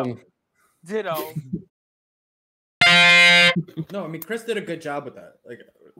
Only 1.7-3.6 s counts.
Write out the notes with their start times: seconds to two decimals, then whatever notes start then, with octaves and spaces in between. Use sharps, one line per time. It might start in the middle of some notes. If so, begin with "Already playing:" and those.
2.82 C5 F5